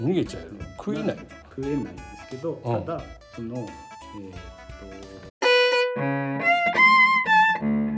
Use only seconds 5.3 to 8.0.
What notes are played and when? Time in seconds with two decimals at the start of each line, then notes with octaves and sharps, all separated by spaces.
5.42 B4
5.95 C#3
6.41 F5
6.76 C6
7.27 A5
7.60 D2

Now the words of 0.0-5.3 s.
うん逃げちゃう。ようん。食えない。食えないんですけど、うん。ただその、えー、と